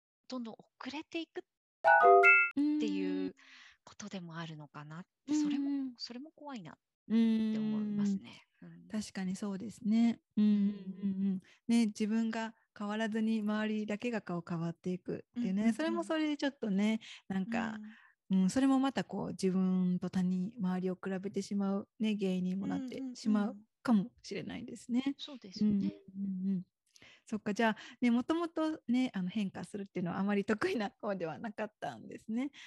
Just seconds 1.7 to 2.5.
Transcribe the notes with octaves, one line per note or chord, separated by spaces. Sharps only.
E5 G5 G#5 A#5 F#6
G4 B4 F5 D#6
F6 C7 C#7 E7